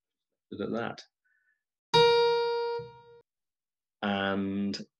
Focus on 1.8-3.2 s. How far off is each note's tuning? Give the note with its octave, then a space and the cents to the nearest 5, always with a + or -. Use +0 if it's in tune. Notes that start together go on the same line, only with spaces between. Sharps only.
A#4 +15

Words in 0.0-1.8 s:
did at that.